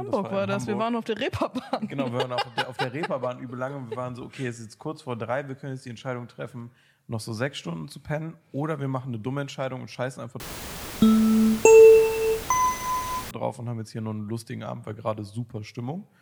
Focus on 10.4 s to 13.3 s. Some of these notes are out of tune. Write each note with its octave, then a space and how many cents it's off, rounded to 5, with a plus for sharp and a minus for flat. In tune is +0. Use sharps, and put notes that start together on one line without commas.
A3 +0
A4 +20
B5 +40